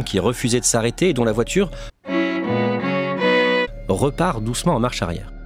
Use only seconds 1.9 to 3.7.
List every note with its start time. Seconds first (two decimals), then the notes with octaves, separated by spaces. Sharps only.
2.06 F#3 C#4 E4
2.44 A#2 G#3 B3
2.81 C#3 F#3 C#4
3.18 F#3 B3 D#4 B4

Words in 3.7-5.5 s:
repart doucement en marche arrière.